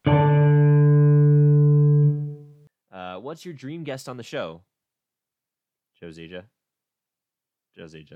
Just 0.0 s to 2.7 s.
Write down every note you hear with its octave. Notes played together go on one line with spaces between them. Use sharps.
D3 D5 A5